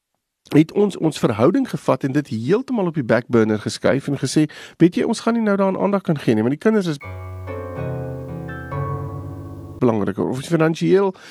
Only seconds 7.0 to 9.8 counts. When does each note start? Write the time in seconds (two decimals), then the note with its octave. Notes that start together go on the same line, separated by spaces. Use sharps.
7.01 F#2 B4 D6 C7 C#7
7.47 B3 C4 D4 A4 C5 C#5
7.75 E2 C3 F#4 D#5
8.28 E2
8.48 E6 G6 A6
8.71 G1 C#3 C#5 B5 C#6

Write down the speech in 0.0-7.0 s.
het ons ons verhouding gevat en dit heeltemal op die backburner geskuif en gesê, weet jy, ons gaan nie nou daaraan aandag kan gee nie, want die kinders is